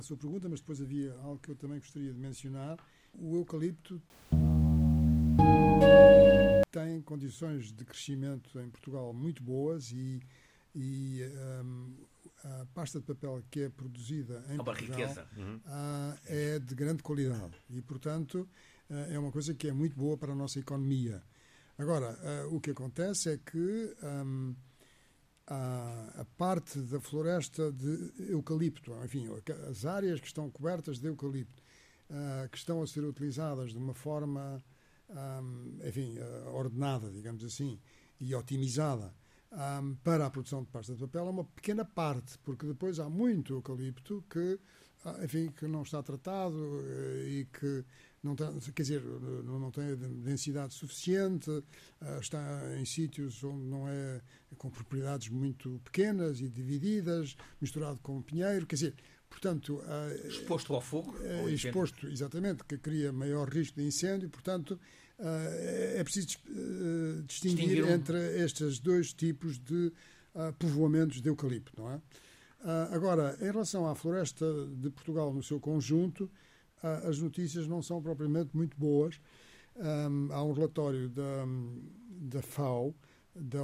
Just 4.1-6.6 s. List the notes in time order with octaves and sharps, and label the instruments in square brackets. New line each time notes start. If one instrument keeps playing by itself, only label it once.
[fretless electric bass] D#2
[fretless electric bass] G#1 G2 D#3 [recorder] G#5
[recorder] C#5